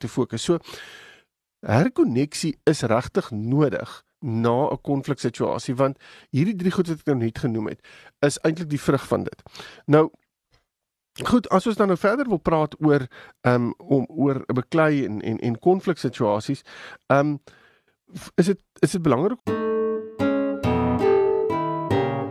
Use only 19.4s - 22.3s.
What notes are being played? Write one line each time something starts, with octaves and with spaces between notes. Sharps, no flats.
A3 D#4
G#3 C#4
F2 B2 E3
D#4 G4 A4
D#3 E4
A#2 C#3 G4 A#4